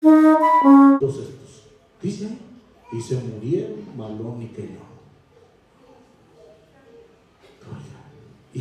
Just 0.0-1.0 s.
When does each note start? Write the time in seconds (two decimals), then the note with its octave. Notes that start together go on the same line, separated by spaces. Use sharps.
0.03 D#4
0.41 B5
0.63 C#4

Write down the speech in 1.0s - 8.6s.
dos estos. Dice y se murieron Malón y Keilón. Y